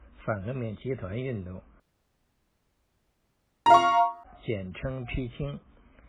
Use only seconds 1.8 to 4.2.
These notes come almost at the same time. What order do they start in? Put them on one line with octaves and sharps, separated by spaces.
A#5 F5 C#6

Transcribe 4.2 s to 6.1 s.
简称批清，